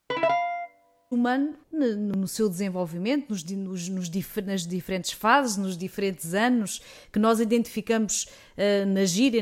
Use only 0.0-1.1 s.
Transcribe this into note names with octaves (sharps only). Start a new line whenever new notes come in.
B4
E4
E5
F5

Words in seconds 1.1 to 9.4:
humano no, seu desenvolvimento, nos, nos, nos nas diferentes fases, nos diferentes anos que nós identificamos na gíria,